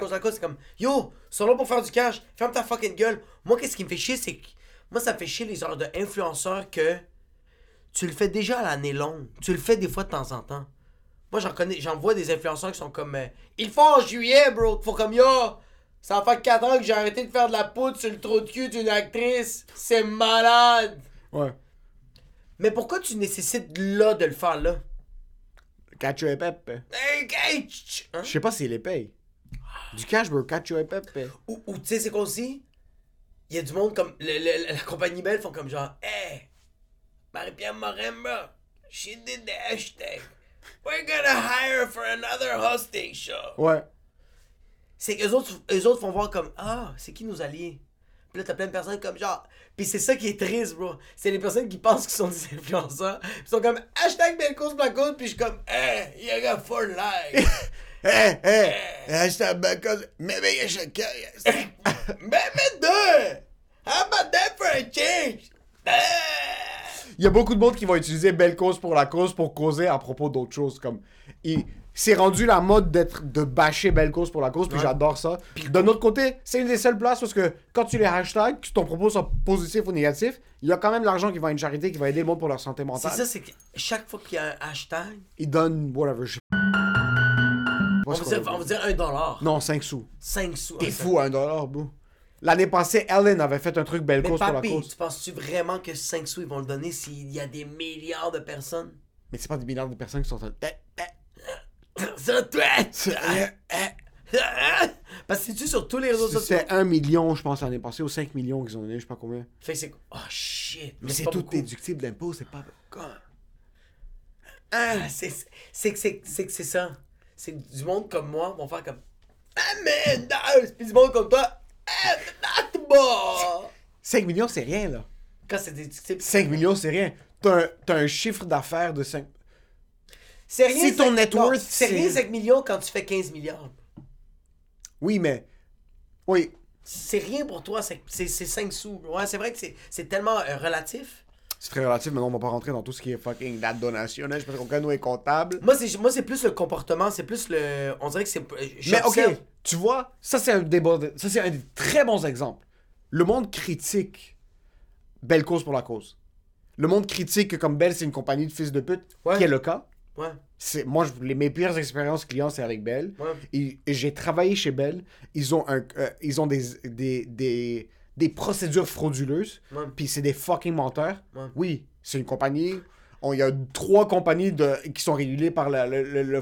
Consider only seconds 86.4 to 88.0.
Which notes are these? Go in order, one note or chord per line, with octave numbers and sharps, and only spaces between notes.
G3 F#6
F6
B2 F6
F#6
B3 F#6
F6
G3